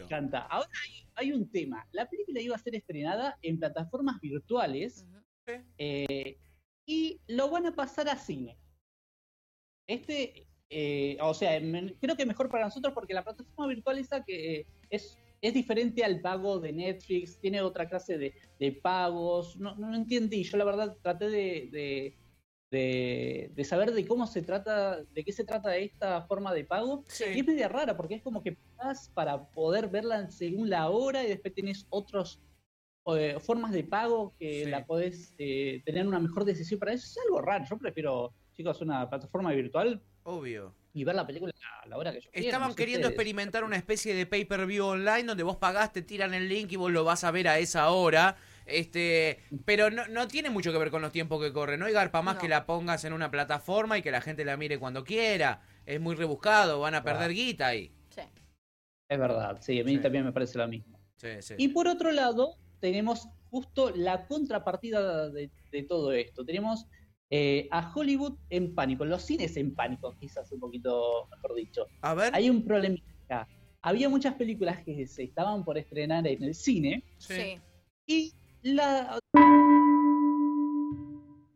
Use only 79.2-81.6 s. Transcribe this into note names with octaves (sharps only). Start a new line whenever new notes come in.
D4 B5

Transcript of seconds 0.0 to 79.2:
Me encanta. Ahora hay, hay un tema. La película iba a ser estrenada en plataformas virtuales eh, y lo van a pasar a cine. Este, eh, o sea, me- creo que mejor para nosotros porque la plataforma virtual esa que eh, es, es diferente al pago de Netflix, tiene otra clase de, de pagos. No, no entendí. Yo la verdad traté de, de, de- de saber de cómo se trata, de qué se trata esta forma de pago. Sí. Y es media rara porque es como que pagas para poder verla según la hora y después tenés otros eh, formas de pago que Sí. la podés eh, tener una mejor decisión para eso. Es algo raro. Yo prefiero, chicos, una plataforma virtual Obvio. y ver la película a la hora que yo quiera. Estaban no sé queriendo ustedes. experimentar una especie de pay-per-view online donde vos pagás, te tiran el link y vos lo vas a ver a esa hora. Este, pero no, no tiene mucho que ver con los tiempos que corren. No hay garpa más No. que la pongas en una plataforma y que la gente la mire cuando quiera. Es muy rebuscado, van a perder Ah. guita ahí. Sí. Es verdad, sí, a mí Sí. también me parece lo mismo. Sí, sí. Y por otro lado, tenemos justo la contrapartida de, de todo esto. Tenemos eh, a Hollywood en pánico, los cines en pánico, quizás un poquito mejor dicho. A ver. Hay un problema acá. Había muchas películas que se estaban por estrenar en el cine Sí. y la